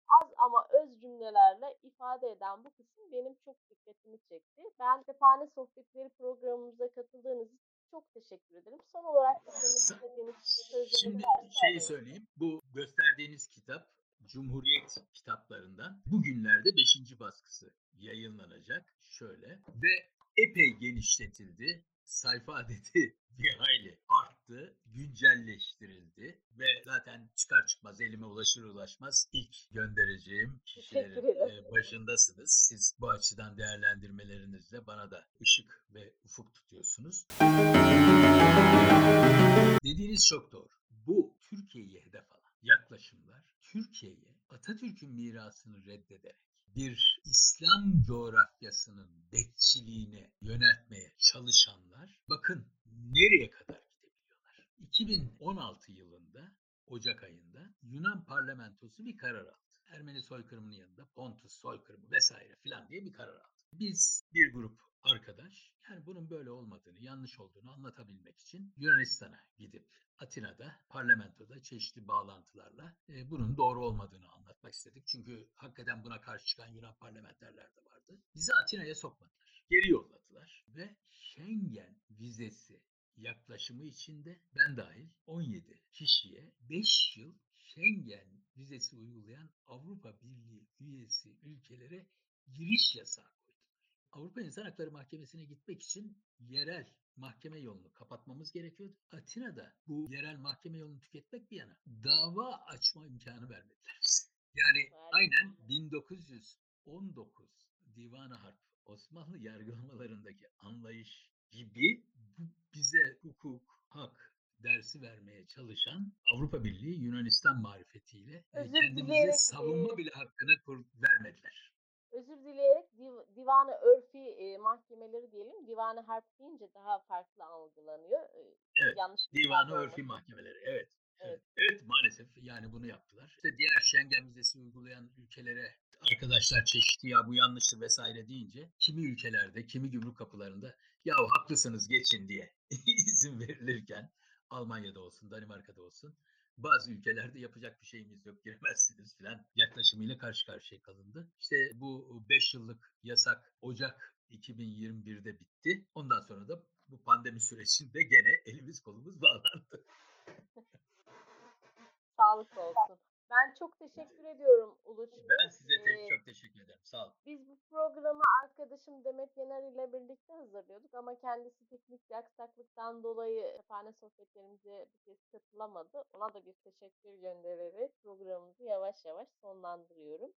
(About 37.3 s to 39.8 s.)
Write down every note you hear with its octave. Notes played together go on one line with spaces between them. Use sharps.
D#3 G5
G#3
F#2
D3
F#3
F#2
E3 G#5
G3
G#2
D#3 G5
G#3
C3
F#3
A3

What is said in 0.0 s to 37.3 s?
az ama öz cümlelerle ifade eden bu kısım benim çok dikkatimi çekti. Ben Tephane Sohbetleri programımıza katıldığınız için çok teşekkür ederim. Son olarak Şimdi şeyi söyleyeyim. Bu gösterdiğiniz kitap Cumhuriyet kitaplarından bugünlerde 5. baskısı yayınlanacak. Şöyle ve epey genişletildi. Sayfa adeti bir hayli arttı, güncelleştirildi ve zaten çıkar çıkmaz elime ulaşır ulaşmaz ilk göndereceğim kişilerin başındasınız. Siz bu açıdan değerlendirmelerinizle bana da ışık ve ufuk tutuyorsunuz.